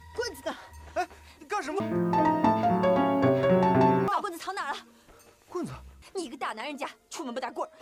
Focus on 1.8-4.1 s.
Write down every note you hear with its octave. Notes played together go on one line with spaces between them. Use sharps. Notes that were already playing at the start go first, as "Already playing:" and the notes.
Already playing: A2 D#4
F3
A5
D#4
A#5
A2 A5
F5
F#3
C#5
C#4
C3 C#5
C#5
F#3
A5
C3
A5